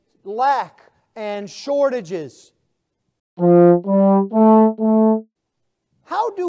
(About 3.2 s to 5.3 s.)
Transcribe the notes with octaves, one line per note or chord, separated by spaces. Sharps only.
F3
G3
A3
A3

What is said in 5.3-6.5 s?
how do